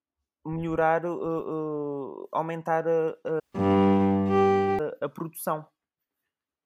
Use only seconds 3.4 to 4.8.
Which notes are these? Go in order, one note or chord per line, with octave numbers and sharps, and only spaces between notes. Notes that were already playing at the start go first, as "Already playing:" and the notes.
G2
G4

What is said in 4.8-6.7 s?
a, produção.